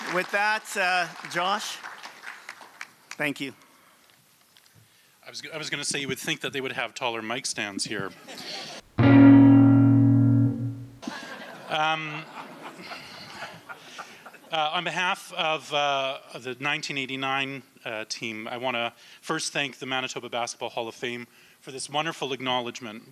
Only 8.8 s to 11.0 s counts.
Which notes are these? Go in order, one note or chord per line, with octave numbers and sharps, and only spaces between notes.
A#2 C#4